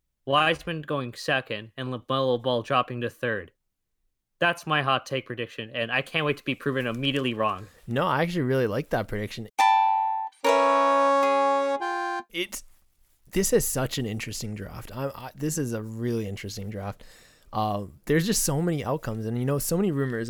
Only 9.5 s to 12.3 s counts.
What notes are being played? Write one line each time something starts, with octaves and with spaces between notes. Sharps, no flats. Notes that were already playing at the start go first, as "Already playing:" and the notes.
G5 A5 B5
C#4 A#4 B4 C#5 E5
G#4
F4 G5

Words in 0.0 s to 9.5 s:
Wiseman going second, and LaMelo Ball dropping to third. That's my hot take prediction, and I can't wait to be proven immediately wrong. No, I actually really like that prediction.